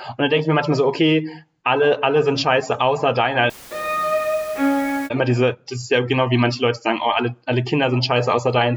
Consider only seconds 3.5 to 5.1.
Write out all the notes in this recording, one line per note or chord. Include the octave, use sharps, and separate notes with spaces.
D#5
C#4